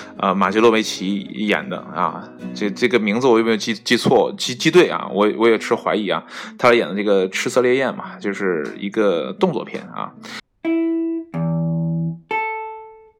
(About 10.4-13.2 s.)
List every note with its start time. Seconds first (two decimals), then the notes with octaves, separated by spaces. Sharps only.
10.65 E4
11.34 E2
12.31 A4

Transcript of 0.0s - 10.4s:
呃马吉洛维奇演的啊，这这个名字我有没有记记错记记对啊？我我也持怀疑啊。他演的这个《赤色烈焰》嘛，就是一个动作片啊。